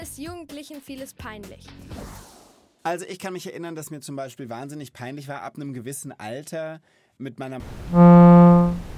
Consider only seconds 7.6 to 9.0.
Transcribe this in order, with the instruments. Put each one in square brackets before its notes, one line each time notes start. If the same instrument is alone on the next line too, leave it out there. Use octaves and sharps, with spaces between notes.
[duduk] F3